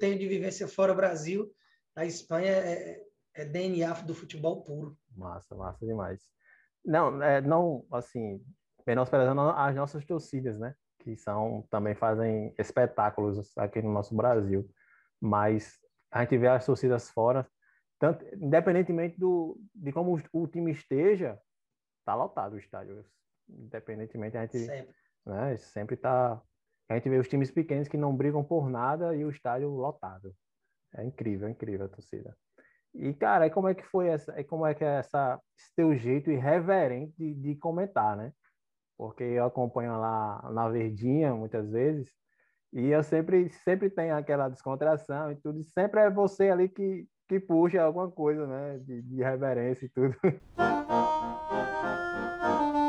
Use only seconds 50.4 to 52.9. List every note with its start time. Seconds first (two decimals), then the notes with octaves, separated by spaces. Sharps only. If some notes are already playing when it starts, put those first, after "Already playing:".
50.57 G2 D3 G3 A#3 F4
50.68 D4
50.88 A#2 F3 A#3 D#4
51.19 A#2 F3 A#3
51.50 C3 F3 G#3 G4
51.72 D#4
51.81 C3 F3 G#3 F4
52.12 G2 F3 A#3
52.42 G2 F3 A#3 D#4
52.58 D4
52.73 D4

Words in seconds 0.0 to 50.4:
tenho de vivência fora do Brasil, a Espanha é, é DNA do futebol puro. Massa, massa demais. Não, é, não, assim, menosprezando as nossas torcidas, né? Que são, também fazem espetáculos aqui no nosso Brasil. Mas a gente vê as torcidas fora, tanto, independentemente do, de como o, o time esteja, tá lotado o estádio. Independentemente, a gente sempre, né, sempre tá. A gente vê os times pequenos que não brigam por nada e o estádio lotado. É incrível, é incrível a torcida. E, cara, como é que foi essa, como é que é essa, esse teu jeito irreverente de, de comentar, né? Porque eu acompanho lá na Verdinha muitas vezes e eu sempre, sempre tenho aquela descontração e tudo, e sempre é você ali que, que puxa alguma coisa, né? De, de reverência e tudo.